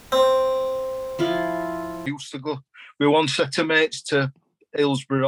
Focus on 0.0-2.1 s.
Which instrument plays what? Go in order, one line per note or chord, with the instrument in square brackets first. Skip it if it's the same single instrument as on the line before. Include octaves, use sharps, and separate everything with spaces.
[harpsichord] C4
[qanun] F3 E4 F4